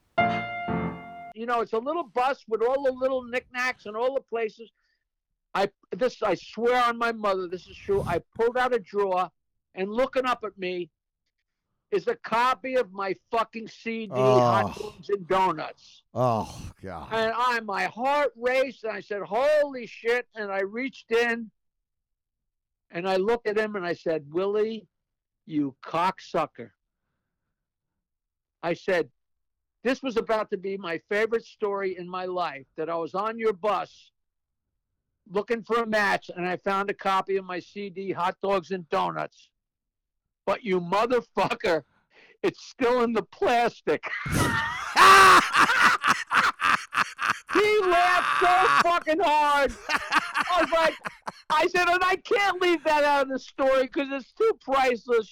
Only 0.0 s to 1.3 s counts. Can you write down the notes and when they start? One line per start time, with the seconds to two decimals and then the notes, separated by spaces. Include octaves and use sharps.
0.18 A#1 A#2 A3 F5
0.68 F1 E2 C3 F3 A3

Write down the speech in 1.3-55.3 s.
You know, it's a little bus with all the little knickknacks and all the places. I this I swear on my mother, this is true. I pulled out a drawer, and looking up at me is a copy of my fucking CD, Hot Oh. Dogs and Donuts. Oh God. And I, my heart raced, and I said, "Holy shit!" And I reached in, and I looked at him, and I said, "Willie, you cocksucker." I said, "This was about to be my favorite story in my life. That I was on your bus, looking for a match, and I found a copy of my CD, Hot Dogs and Donuts. But you motherfucker, it's still in the plastic." He laughed so fucking hard. I was like, I said, and I can't leave that out of the story because it's too priceless,